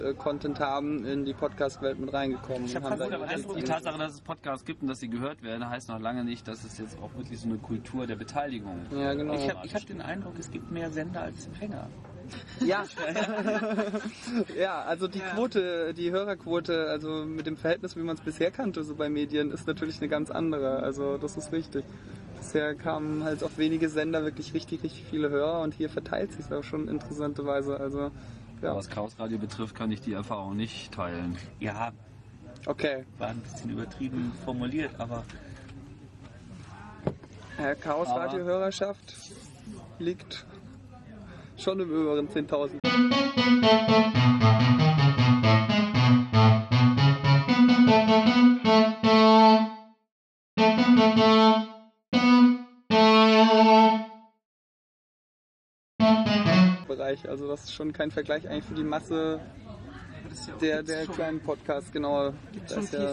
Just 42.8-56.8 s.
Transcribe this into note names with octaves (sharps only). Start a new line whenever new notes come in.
B3
C#4
B3
A3
A3
B2
A2
B2
D#3
C#3
B2
A2
G#3
B2
A2
B2
C#3
C#3
B3
B3
A3
A3
B3
A3
A3
A3
B3
A3
A3
B3
A3
A3
G#3
E3
F#3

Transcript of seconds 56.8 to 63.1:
Bereich. Also das ist schon kein Vergleich eigentlich für die Masse ja der, der kleinen Podcasts. Genau, gibt da schon ist viel, ja